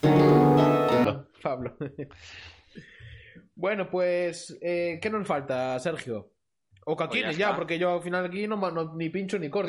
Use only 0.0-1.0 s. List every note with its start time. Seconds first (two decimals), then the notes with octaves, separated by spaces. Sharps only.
0.03 D3 D#3 F#3 C#4
0.16 F3 G#4
0.29 B3
0.57 A4 D#5 E5
0.88 B2 F#5 A#5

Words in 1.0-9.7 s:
Bank, Pablo. Bueno, pues, eh, ¿qué nos falta, Sergio? O Pues ya ya, porque yo al final aquí no, no- ni pincho ni corto.